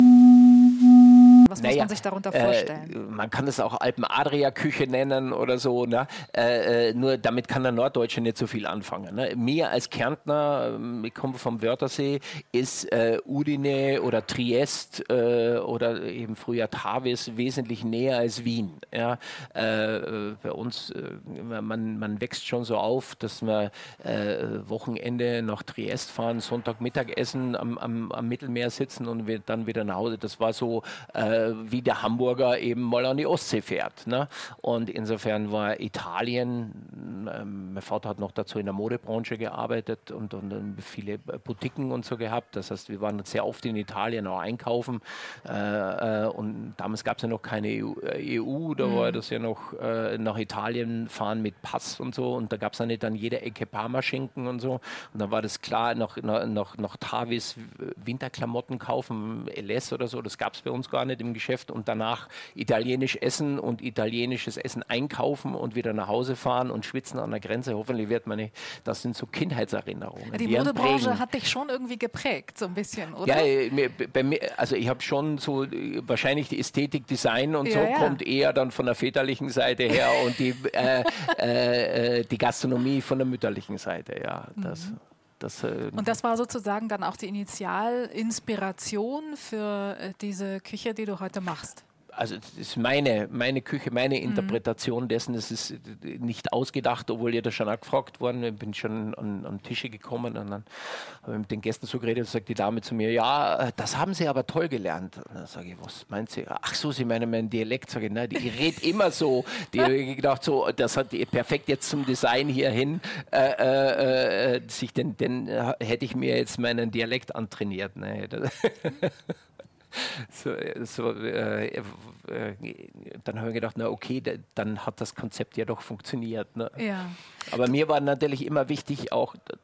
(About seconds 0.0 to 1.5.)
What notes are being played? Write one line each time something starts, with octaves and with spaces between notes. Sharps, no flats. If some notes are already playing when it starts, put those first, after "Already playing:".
Already playing: B3
B3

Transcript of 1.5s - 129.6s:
Was naja, muss man sich darunter vorstellen? Äh, man kann es auch Alpen-Adria-Küche nennen oder so. Ne? Äh, äh, nur damit kann der Norddeutsche nicht so viel anfangen. Ne? Mir als Kärntner, ähm, ich komme vom Wörthersee, ist äh, Udine oder Triest äh, oder eben früher Tavis wesentlich näher als Wien. Ja? Äh, bei uns, man, man wächst schon so auf, dass wir Wochenende nach Triest fahren, Sonntag Mittagessen am, am, am Mittelmeer sitzen und wir dann wieder nach Hause. Das war so wie der Hamburger eben mal an die Ostsee fährt. Ne? Und insofern war Italien, ähm, mein Vater hat noch dazu in der Modebranche gearbeitet und, und, viele Boutiquen und so gehabt. Das heißt, wir waren sehr oft in Italien auch einkaufen. Äh, äh, und damals gab es ja noch keine EU, EU da mhm. war das ja noch äh, nach Italien fahren mit Pass und so. Und da gab es ja nicht an jeder Ecke Parmaschinken und so. Und dann war das klar, nach, nach, nach Tavis Winterklamotten kaufen, LS oder so, das gab es bei uns gar nicht im Geschäft. Und danach italienisch essen und italienisches Essen einkaufen und wieder nach Hause fahren und schwitzen an der Grenze. Hoffentlich wird man nicht, das sind so Kindheitserinnerungen. Die, die Modebranche hat dich schon irgendwie geprägt, so ein bisschen, oder? Ja, bei mir, also ich habe schon so, wahrscheinlich die Ästhetik, Design und ja, so ja. kommt eher dann von der väterlichen Seite her und die, äh, äh, die Gastronomie von der mütterlichen Seite, ja. Das, mhm. Das, äh und das war sozusagen dann auch die Initialinspiration für äh, diese Küche, die du heute machst also das ist meine, meine Küche, meine mhm. Interpretation mhm. dessen. Es ist nicht ausgedacht, obwohl ihr da schon auch gefragt worden. Ich bin schon an, an Tische gekommen und dann habe ich mit den Gästen so geredet, sagt die Dame zu mir, ja, das haben sie aber toll gelernt. Und dann sage ich, was meint sie? Ach so, sie meinen meinen Dialekt. Sage ich, nein, die redet immer so. Die habe ich gedacht, so, das hat perfekt jetzt zum Design hierhin. Äh, äh, äh, sich den, den hätte ich mir jetzt meinen Dialekt antrainiert. Ne? so, so äh, äh, dann habe ich gedacht, na okay, dann hat das Konzept ja doch funktioniert. Ne? Ja. Aber mir war natürlich immer wichtig, auch